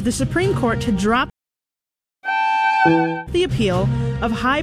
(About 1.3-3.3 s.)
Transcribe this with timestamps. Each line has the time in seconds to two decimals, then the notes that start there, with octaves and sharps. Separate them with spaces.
2.25 G5 A5
2.85 E3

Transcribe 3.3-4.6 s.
the appeal of High